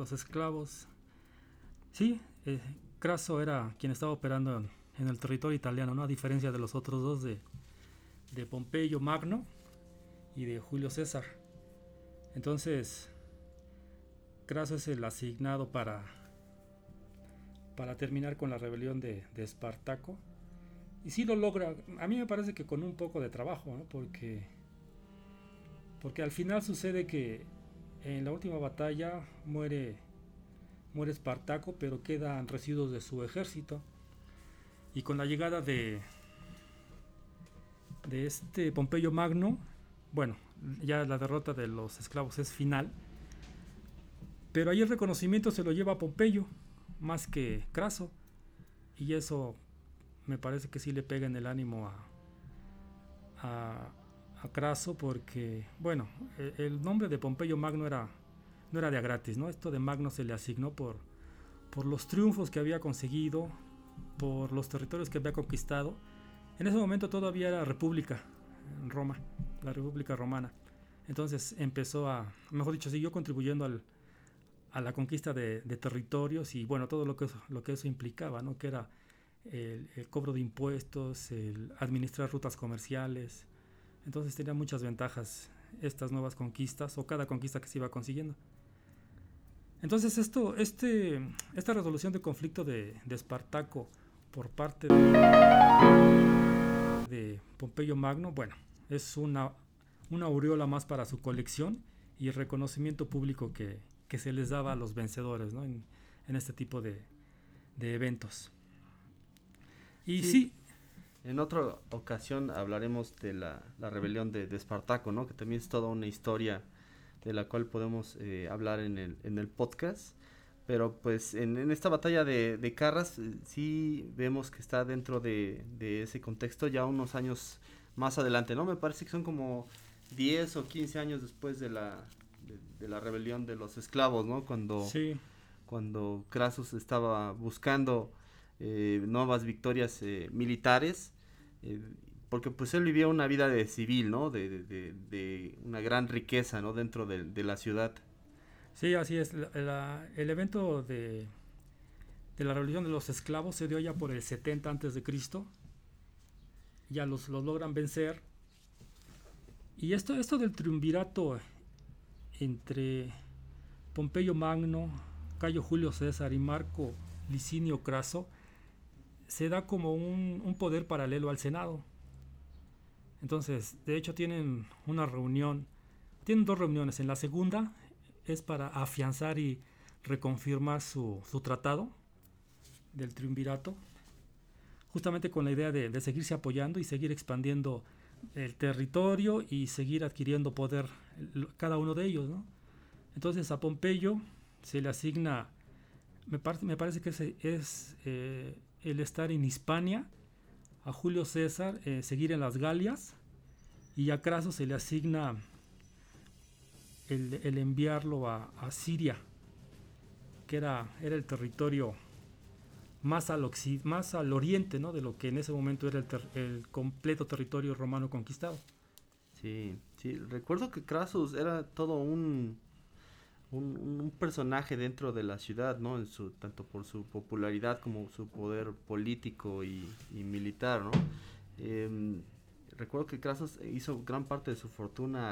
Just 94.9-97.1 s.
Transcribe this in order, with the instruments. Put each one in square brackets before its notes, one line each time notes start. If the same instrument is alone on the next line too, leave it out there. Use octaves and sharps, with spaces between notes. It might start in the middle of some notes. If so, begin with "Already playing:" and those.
Already playing: [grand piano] C#3 F3 A#3 C#4 F4
D#5
F5
D#5
F5
F#5
G#5
A#5
C#3 F3 A#3 C#4 B5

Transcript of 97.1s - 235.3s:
de Pompeyo Magno, bueno, es una, una aureola más para su colección y el reconocimiento público que, se les daba a los vencedores, ¿no? Este tipo de, eventos. Y sí. En otra ocasión hablaremos de la, rebelión de, Espartaco, ¿no? Que también es toda una historia de la cual podemos eh, hablar en el, en el podcast. Pero pues en, esta batalla de, Carras eh, sí vemos que está dentro de, ese contexto ya unos años más adelante, ¿no? Me parece que son como 10 o 15 años después de la, de, la rebelión de los esclavos, ¿no? Cuando sí cuando Crasus estaba buscando eh, nuevas victorias eh, militares, eh, porque pues él vivía una vida de civil, ¿no? De, una gran riqueza, ¿no? Dentro de, la ciudad. Sí, así es. el evento de, la revolución de los esclavos se dio ya por el 70 antes de Cristo. Ya los, los logran vencer. Y esto, esto del triunvirato entre Pompeyo Magno, Cayo Julio César y Marco Licinio Craso, se da como un, poder paralelo al Senado. Entonces, de hecho, tienen una reunión, tienen dos reuniones. En la segunda es para afianzar y reconfirmar su, tratado del triunvirato, justamente con la idea de, de, seguirse apoyando y seguir expandiendo el territorio y seguir adquiriendo poder cada uno de ellos. ¿no? Entonces, a Pompeyo se le asigna, me, parece que es, eh, el estar en Hispania, a Julio César eh, seguir en las Galias y a Craso se le asigna el, enviarlo a, Siria, que era, era el territorio más al, más al oriente ¿no? de lo que en ese momento era el, el completo territorio romano conquistado. Sí, sí, recuerdo que Crasus era todo un un, personaje dentro de la ciudad, ¿no? En su, tanto por su popularidad como su poder político y, militar, ¿no? Em, recuerdo que Crasos hizo gran parte de su fortuna